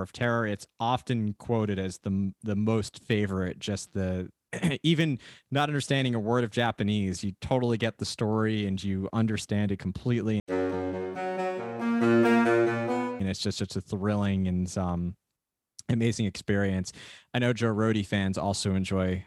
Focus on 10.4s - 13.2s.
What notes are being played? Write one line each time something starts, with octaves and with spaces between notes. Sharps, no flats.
F#2
F#2
F#2
F#3
F#3
A#2
A#3
A#2
A#3
A#2
A#2
B3